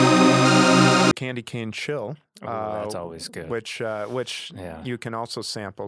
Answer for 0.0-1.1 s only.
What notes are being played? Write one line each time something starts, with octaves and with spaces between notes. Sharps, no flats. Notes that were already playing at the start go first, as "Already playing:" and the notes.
Already playing: C3 F#3 C4 D#4 D#6
F6